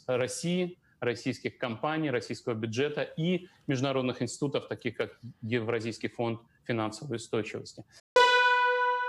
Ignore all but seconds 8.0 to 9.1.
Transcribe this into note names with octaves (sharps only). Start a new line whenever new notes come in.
B4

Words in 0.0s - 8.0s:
России, российских компаний, российского бюджета и международных институтов, таких как Евразийский фонд финансовой устойчивости.